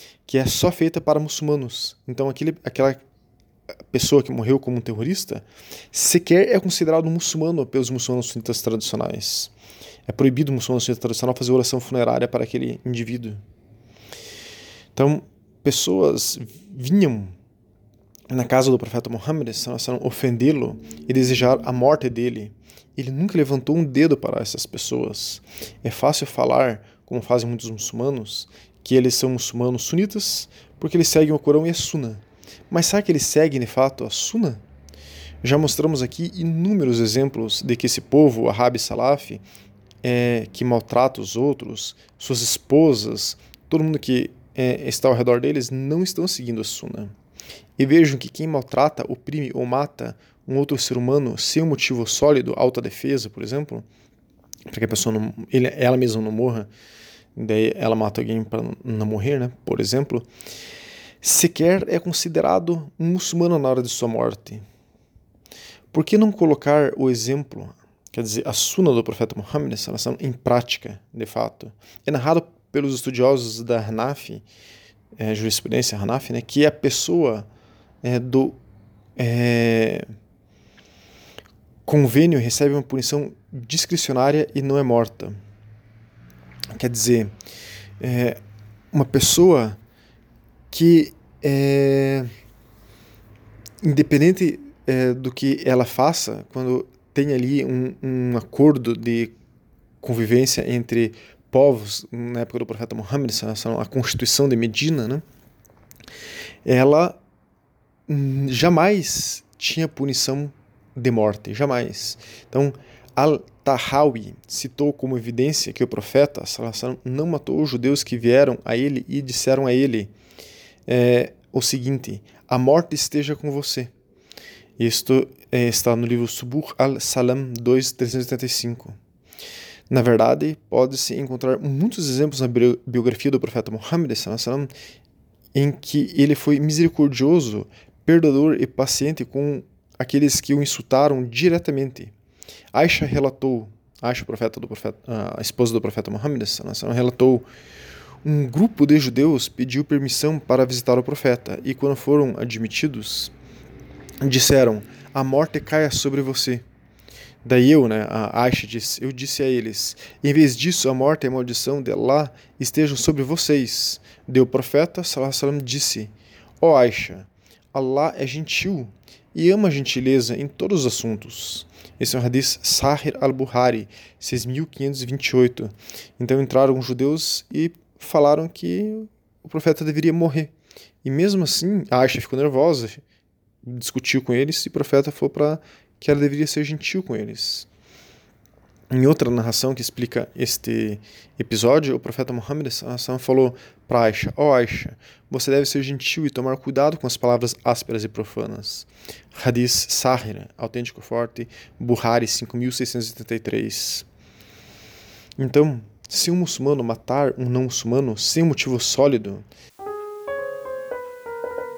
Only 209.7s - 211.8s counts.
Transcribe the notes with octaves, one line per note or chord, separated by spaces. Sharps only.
G4
G#4
C#5
C5
C5
B4
A#4
B4
A#4
B4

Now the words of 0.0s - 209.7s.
que é só feita para muçulmanos. Então, aquele, aquela pessoa que morreu como um terrorista sequer é considerado muçulmano pelos muçulmanos sunitas tradicionais. É proibido o muçulmano sunita tradicional fazer oração funerária para aquele indivíduo. Então, pessoas vinham na casa do profeta Muhammad ofendê-lo e desejar a morte dele. Ele nunca levantou um dedo para essas pessoas. É fácil falar, como fazem muitos muçulmanos, que eles são muçulmanos sunitas porque eles seguem o Corão e a Sunna. Mas será que eles seguem de fato a Sunna? Já mostramos aqui inúmeros exemplos de que esse povo, o Arabi Salaf, é, que maltrata os outros, suas esposas, todo mundo que é, está ao redor deles não estão seguindo a Sunna. E vejam que quem maltrata, oprime ou mata um outro ser humano sem um motivo sólido, alta defesa, por exemplo, para que a pessoa não, ele, ela mesma não morra, daí ela mata alguém para não morrer, né? Por exemplo, sequer é considerado um muçulmano na hora de sua morte. Por que não colocar o exemplo, quer dizer, a suna do profeta Muhammad em prática, de fato? É narrado pelos estudiosos da Hanafi, é, jurisprudência Hanafi, né, que a pessoa é, do é, convênio recebe uma punição discricionária e não é morta. Quer dizer, é, uma pessoa que, é, independente é, do que ela faça, quando tem ali um, um acordo de convivência entre povos, na época do profeta Muhammad, a Constituição de Medina, né, ela hum, jamais tinha punição de morte, jamais. Então, Al-Tahawi citou como evidência que o profeta não matou os judeus que vieram a ele e disseram a ele é, o seguinte: A morte esteja com você. Isto é, está no livro Subur al-Salam 2.385. Na verdade, pode-se encontrar muitos exemplos na biografia do profeta Muhammad em que ele foi misericordioso, perdoador e paciente com aqueles que o insultaram diretamente. Aisha relatou, Aisha, profeta do profeta, a esposa do profeta Muhammad, relatou um grupo de judeus pediu permissão para visitar o profeta e quando foram admitidos, disseram: "A morte caia sobre você." Daí eu, né, a Aisha disse, eu disse a eles, em vez disso a morte e a maldição de Allah estejam sobre vocês. Deu o profeta, salam, disse, ó oh Aisha, Allah é gentil e ama a gentileza em todos os assuntos. Esse é o hadith Sahir al-Buhari, 6528. Então entraram os judeus e falaram que o profeta deveria morrer. E mesmo assim, a Aisha ficou nervosa, discutiu com eles e o profeta falou para que ela deveria ser gentil com eles. Em outra narração que explica este episódio, o profeta Muhammad falou para Aisha: Ó oh Aisha, você deve ser gentil e tomar cuidado com as palavras ásperas e profanas. Hadith Sahir, autêntico forte, Buhari 5673. Então, se um muçulmano matar um não muçulmano sem motivo sólido,